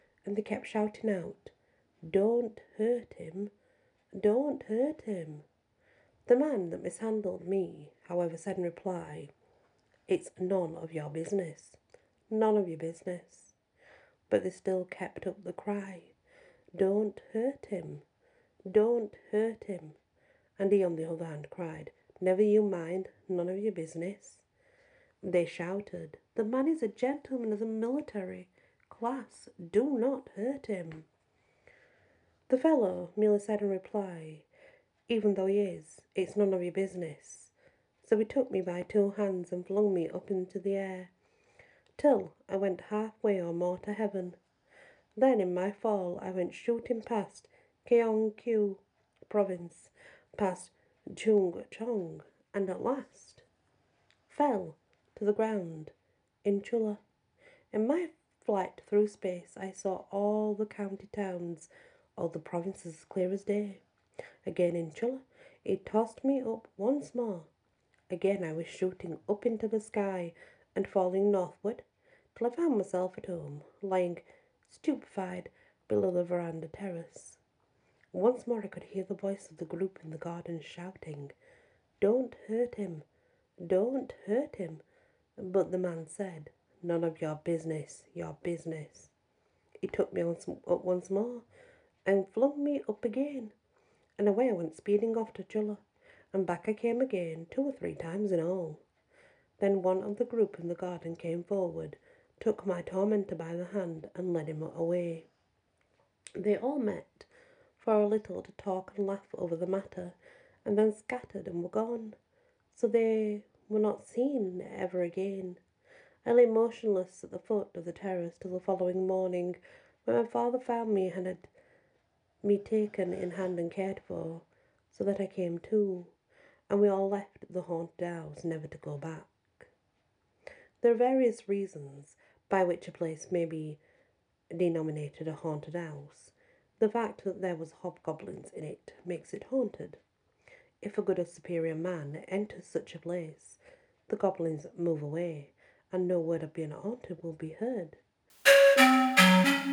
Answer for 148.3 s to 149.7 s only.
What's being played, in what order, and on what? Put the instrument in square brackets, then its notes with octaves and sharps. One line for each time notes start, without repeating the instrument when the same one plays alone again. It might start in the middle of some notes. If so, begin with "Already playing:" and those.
[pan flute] C#5
C4
F#3
C#4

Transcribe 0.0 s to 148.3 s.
and they kept shouting out, Don't hurt him! Don't hurt him! The man that mishandled me, however, said in reply, it's none of your business. None of your business. But they still kept up the cry. Don't hurt him. Don't hurt him. and he, on the other hand, cried, Never you mind, none of your business. They shouted, The man is a gentleman of the military class, do not hurt him. The fellow merely said in reply, Even though he is, it's none of your business. So he took me by two hands and flung me up into the air, till I went halfway or more to heaven. Then in my fall I went shooting past Kyongkyu province, past Chung Chong, and at last fell to the ground in Chulla. In my flight through space, I saw all the county towns, all the provinces as clear as day. Again in Chulla, it tossed me up once more. Again I was shooting up into the sky and falling northward till I found myself at home, lying stupefied below the veranda terrace. Once more I could hear the voice of the group in the garden shouting, Don't hurt him, don't hurt him. But the man said, None of your business, your business. He took me once, up once more and flung me up again, and away I went speeding off to Chulla, and back I came again, two or three times in all. Then one of the group in the garden came forward took my tormentor by the hand and led him away. They all met for a little to talk and laugh over the matter, and then scattered and were gone, so they were not seen ever again. I lay motionless at the foot of the terrace till the following morning, when my father found me and had me taken in hand and cared for, so that I came to, and we all left the haunted house, never to go back. There are various reasons by which a place may be denominated a haunted house. The fact that there was hobgoblins in it makes it haunted. If a good or superior man enters such a place, the goblins move away, and no word of being haunted will be heard.